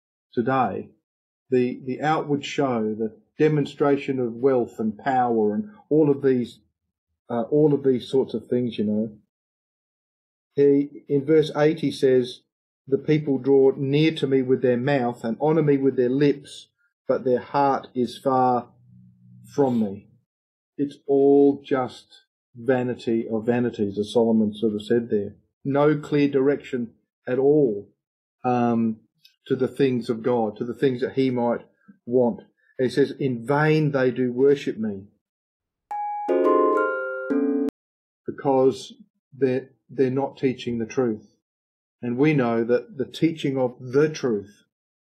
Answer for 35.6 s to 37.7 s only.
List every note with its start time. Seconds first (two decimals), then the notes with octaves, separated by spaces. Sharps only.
35.91 G#5
36.28 C#4 F4 F#4 A4 C5 D#5
36.44 D#4 G#4 A4 D#5 C6
36.73 G4 C5 F6
37.30 B3 C#4 D4 A4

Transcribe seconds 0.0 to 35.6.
today, the, the outward show, the demonstration of wealth and power and all of these, uh, all of these sorts of things, you know. He, in verse 8 he says, the people draw near to me with their mouth and honour me with their lips, but their heart is far from me. It's all just vanity of vanities, as Solomon sort of said there. No clear direction at all. Um, to the things of God, to the things that he might want. And he says, in vain they do worship me